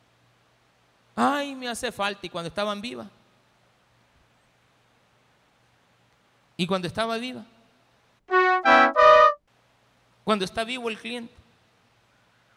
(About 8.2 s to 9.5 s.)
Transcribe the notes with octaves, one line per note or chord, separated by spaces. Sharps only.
F#4
B3 C#4 E4 E5 G5
B4 D5 D#5